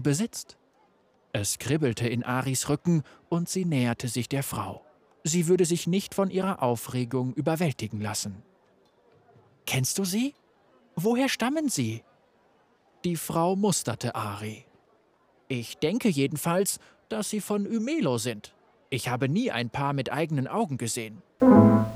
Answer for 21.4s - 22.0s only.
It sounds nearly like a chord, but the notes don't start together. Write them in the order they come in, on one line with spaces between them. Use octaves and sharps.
C4 B3 G#3 A2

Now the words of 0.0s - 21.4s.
besitzt? Es kribbelte in Aris Rücken und sie näherte sich der Frau. Sie würde sich nicht von ihrer Aufregung überwältigen lassen. Kennst du sie? Woher stammen sie? Die Frau musterte Ari. Ich denke jedenfalls, dass sie von Ymelo sind. Ich habe nie ein Paar mit eigenen Augen gesehen.